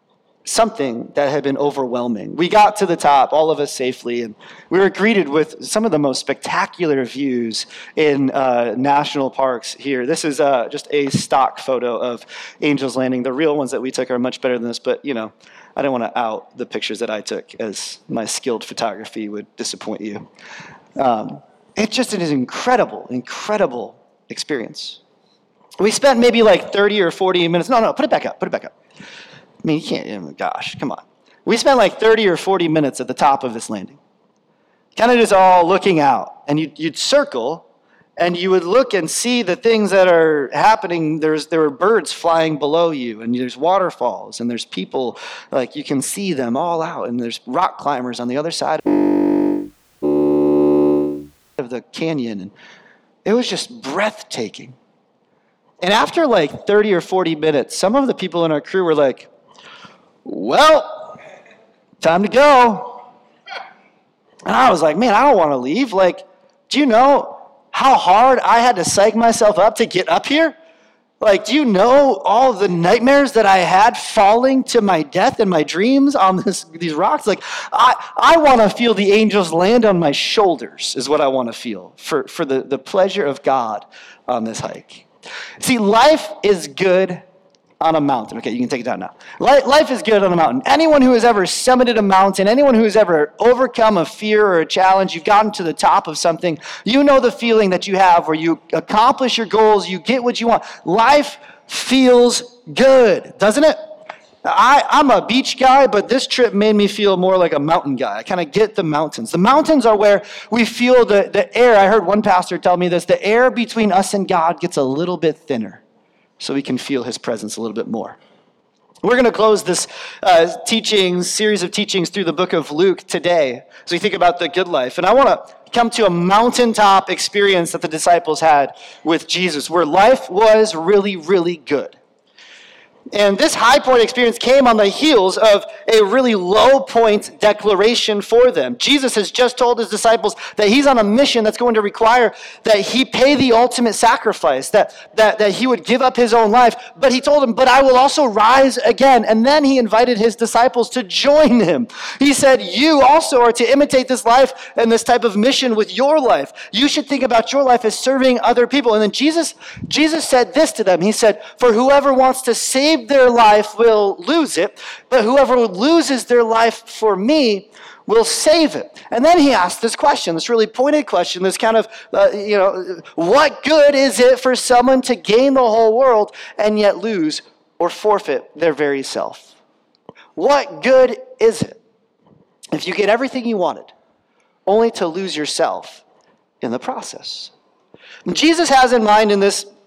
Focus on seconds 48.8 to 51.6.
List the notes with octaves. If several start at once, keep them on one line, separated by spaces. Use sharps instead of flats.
G1
D2